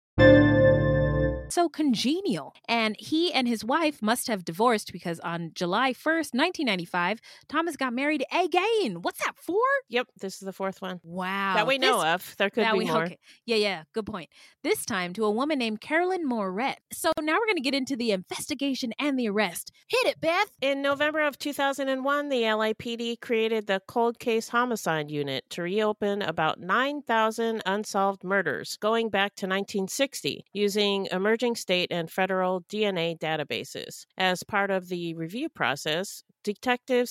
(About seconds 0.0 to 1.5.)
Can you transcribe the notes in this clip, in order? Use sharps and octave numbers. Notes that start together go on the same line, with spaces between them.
B1 A2 D3 D4 C5 A6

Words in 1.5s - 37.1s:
so congenial. And he and his wife must have divorced because on July 1st, 1995, Thomas got married again. What's that for? Yep, this is the fourth one. Wow. that we know This- of. There could be we- more. okay. Yeah, yeah, good point. This time to a woman named Carolyn Moret. So now we're going to get into the investigation and the arrest. Hit it, Beth. In November of 2001, the LAPD created the Cold Case Homicide Unit to reopen about 9,000 unsolved murders going back to 1960 using emerging state and federal DNA databases. As part of the review process, detectives